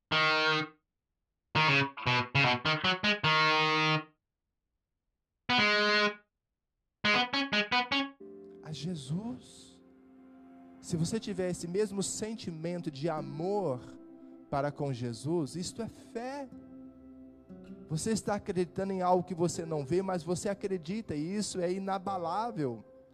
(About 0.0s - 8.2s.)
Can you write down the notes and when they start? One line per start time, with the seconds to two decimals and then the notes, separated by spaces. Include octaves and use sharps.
0.12 D#3
1.56 D#3
1.68 C#3
2.07 B2
2.35 C#3
2.45 B2
2.66 D#3
2.84 F#3
3.04 G#3
3.24 D#3
5.50 B3
5.58 G#3
7.05 G#3
7.14 B3
7.34 C#4
7.53 G#3
7.72 B3
7.92 C#4